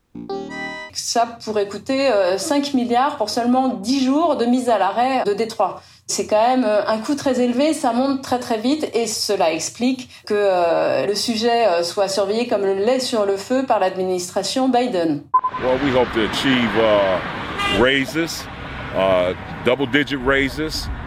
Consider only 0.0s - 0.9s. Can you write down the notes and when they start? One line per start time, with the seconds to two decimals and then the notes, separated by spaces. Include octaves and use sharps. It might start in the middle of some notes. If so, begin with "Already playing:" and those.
0.14 A#1
0.29 D#1 C#4 G4
0.50 D#4 B5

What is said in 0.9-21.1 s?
que ça pourrait coûter 5 milliards pour seulement 10 jours de mise à l'arrêt de c'est quand même euh, un coût très élevé, ça monte très très vite et cela explique que euh, le sujet euh, soit surveillé comme le lait sur le feu par l'administration Biden. Well, we hope to achieve uh, raises, uh, double digit raises,